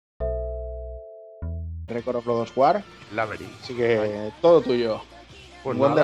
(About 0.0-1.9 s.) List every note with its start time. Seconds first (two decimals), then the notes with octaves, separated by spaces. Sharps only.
0.20 B1 A4 C5 E5
1.42 E2